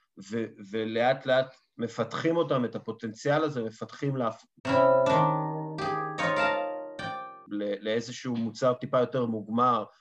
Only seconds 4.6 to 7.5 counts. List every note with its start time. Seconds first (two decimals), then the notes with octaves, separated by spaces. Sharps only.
4.65 C3 C#4 E4
5.06 D#3 D4
5.78 G4 G#4
6.18 D#4 F4 C#5 D#5
6.36 A#4 F5 A5 A#5
6.99 D5 G5